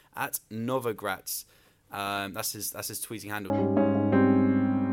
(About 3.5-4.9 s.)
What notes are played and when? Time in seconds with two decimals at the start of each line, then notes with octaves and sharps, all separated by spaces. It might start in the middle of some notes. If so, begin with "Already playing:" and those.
Already playing: G#2 C#4
3.58 G3
3.77 G#2 C#4
3.95 G#2
4.12 G3 C4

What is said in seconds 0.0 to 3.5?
at Novogratz. Um, that's his that's his tweeting handle.